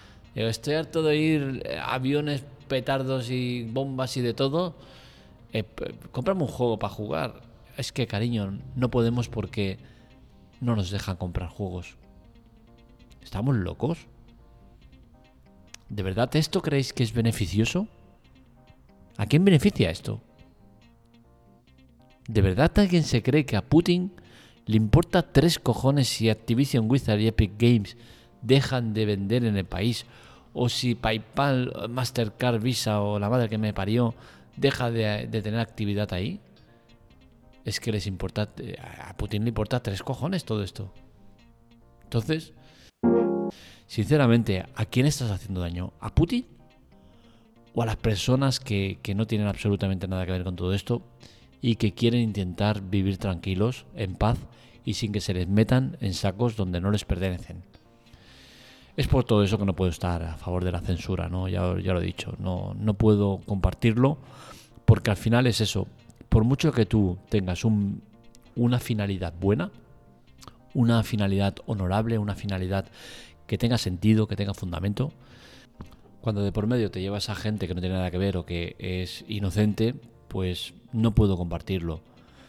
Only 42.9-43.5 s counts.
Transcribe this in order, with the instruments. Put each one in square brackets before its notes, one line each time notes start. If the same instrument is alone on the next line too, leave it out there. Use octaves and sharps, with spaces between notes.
[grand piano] F3 G#3 C#4 G4 A#4 [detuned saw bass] A#3